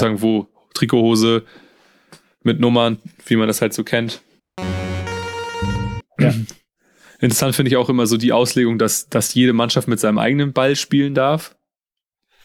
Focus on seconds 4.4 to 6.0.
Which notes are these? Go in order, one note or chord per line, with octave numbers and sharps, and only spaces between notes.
F#2 F#3
A#4
A#1 G2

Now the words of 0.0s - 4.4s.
sozusagen, wo Trikothose mit Nummern, wie man das halt so kennt.